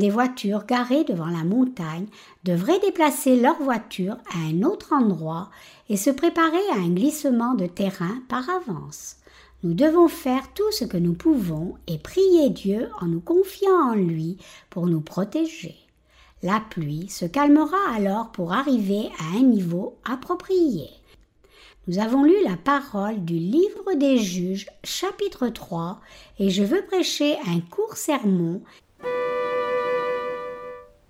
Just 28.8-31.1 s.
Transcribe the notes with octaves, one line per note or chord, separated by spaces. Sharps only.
B4 D5